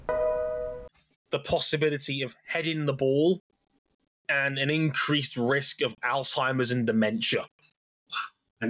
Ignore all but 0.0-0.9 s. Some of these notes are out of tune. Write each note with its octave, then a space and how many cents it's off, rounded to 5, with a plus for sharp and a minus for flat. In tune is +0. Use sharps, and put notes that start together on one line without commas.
B4 +0 D#5 +0